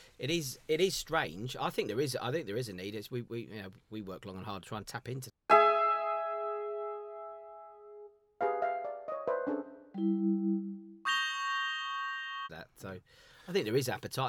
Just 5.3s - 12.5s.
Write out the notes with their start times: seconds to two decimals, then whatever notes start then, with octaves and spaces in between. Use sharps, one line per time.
5.50 G#4 E5 G#5
8.41 G4 G#4 B4 F5
8.62 E5 F5
8.84 D5
9.08 C#5 D#5
9.28 B4 C5 D5 E5
9.47 C#4 D4 G#4 A4
9.94 G3 E4
11.05 C#6 D#6 G6 A#6 F7 G7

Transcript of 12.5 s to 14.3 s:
that. So I think there is appetite.